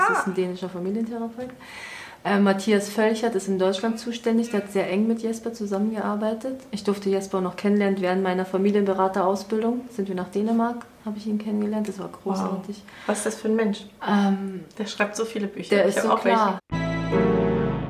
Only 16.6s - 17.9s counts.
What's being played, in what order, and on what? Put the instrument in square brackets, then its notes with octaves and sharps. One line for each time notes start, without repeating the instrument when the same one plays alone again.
[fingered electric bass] A1 E3 C4 [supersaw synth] E4 B6
[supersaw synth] C#3 F#3 A3 [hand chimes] G4 A#4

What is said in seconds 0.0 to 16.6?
Ah. ist ein dänischer Familientherapeut. Äh, Matthias Völchert ist in Deutschland zuständig. Der hat sehr eng mit Jesper zusammengearbeitet. Ich durfte Jesper auch noch kennenlernen während meiner Familienberaterausbildung. Sind wir nach Dänemark, habe ich ihn kennengelernt. Das war großartig. Was ist das für ein Mensch? Ähm, Der schreibt so viele Bücher. der ich ist so auch klar.